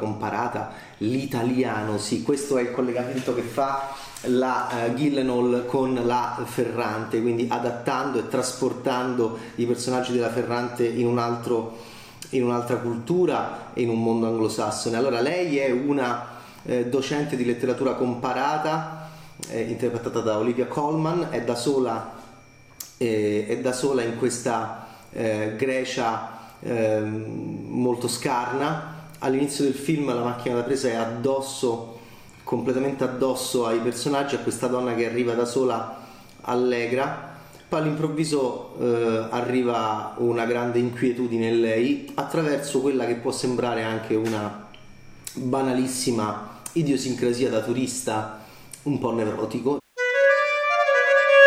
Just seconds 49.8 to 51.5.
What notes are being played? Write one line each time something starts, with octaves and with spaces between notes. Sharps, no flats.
B4
C#5
D5
F5
D5
C#5
B4
C#5
D5
C#5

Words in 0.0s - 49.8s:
comparata, l'italiano, sì, questo è il collegamento che fa la uh, Gillenhall con la Ferrante, quindi adattando e trasportando i personaggi della Ferrante in, un altro, in un'altra cultura in un mondo anglosassone. Allora lei è una eh, docente di letteratura comparata, eh, interpretata da Olivia Colman, è da sola eh, è da sola in questa eh, Grecia eh, molto scarna. All'inizio del film la macchina da presa è addosso, completamente addosso ai personaggi, a questa donna che arriva da sola allegra. Poi all'improvviso eh, arriva una grande inquietudine in lei attraverso quella che può sembrare anche una banalissima idiosincrasia da turista un po' nevrotico,